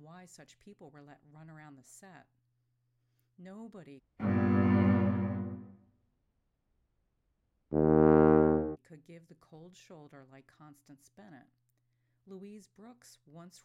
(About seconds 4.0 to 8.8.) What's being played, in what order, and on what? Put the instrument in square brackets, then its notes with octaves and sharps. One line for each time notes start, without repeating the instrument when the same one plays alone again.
[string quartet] G2 [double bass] A#2 B3
[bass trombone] D#2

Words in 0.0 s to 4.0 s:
why such people were let run around the set. Nobody